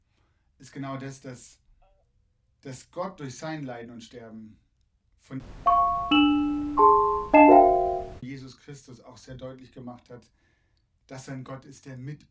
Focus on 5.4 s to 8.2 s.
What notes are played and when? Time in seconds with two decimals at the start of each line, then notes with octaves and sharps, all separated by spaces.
5.66 F5 C#6
6.11 D4 E6 E7 F#7
6.77 G#4 A5 C6 C#6
7.33 D4 D#5 F5 A5 C7 E7
7.48 F#4 A#4 C5 E5 F5 G5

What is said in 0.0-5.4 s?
ist genau das, dass, dass Gott durch sein Leiden und Sterben von